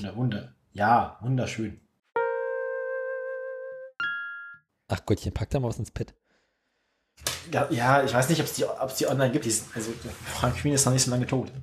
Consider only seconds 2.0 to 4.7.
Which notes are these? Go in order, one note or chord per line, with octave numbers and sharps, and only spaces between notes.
A#4 C5
F6 G#6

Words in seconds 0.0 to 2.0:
Wunder, Wunder. Ja, wunderschön.